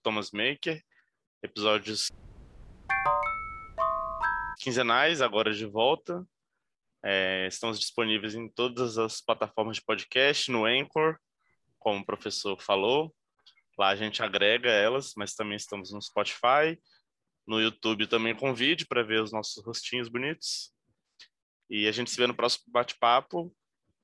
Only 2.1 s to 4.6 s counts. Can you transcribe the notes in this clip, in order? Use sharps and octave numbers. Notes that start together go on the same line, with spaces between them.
G5 C#6 G6 A6 C7 D7
D5 F#5 A#5 C6 D#6
E6 C#7
E5 C6 C#6 D#6
A#5 B5 E6 G6 G#6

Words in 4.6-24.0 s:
quinzenais, agora de volta. É, estamos disponíveis em todas as plataformas de podcast, no Anchor, como o professor falou. Lá a gente agrega elas, mas também estamos no Spotify, no YouTube também com vídeo para ver os nossos rostinhos bonitos. E a gente se vê no próximo bate-papo.